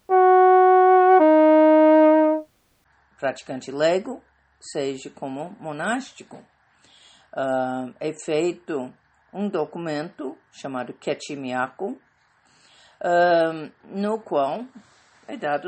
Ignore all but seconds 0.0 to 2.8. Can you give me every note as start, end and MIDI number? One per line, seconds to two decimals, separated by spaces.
0.11 1.19 66
1.20 2.38 63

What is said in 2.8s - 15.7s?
praticante lego, seja como monástico, uh, é feito um documento chamado Ketimiako, uh, no qual é dado